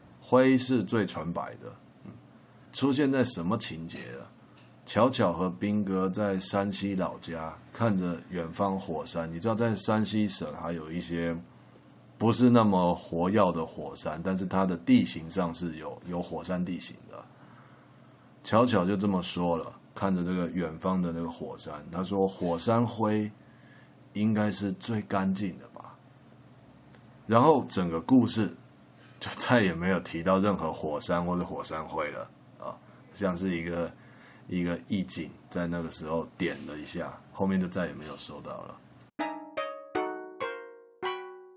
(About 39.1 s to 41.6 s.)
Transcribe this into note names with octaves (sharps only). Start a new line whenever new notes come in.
D4 D#4 E5 G#5 A#5
C#5 D#5
D#4 F#4 A4 F#5
A#4 C5 C#6
F#4 G5 B5 C#6